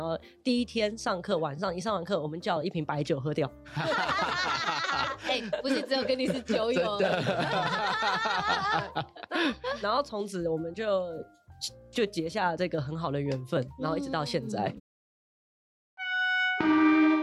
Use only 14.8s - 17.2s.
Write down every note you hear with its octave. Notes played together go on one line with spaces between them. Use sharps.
F#5
D#4 G4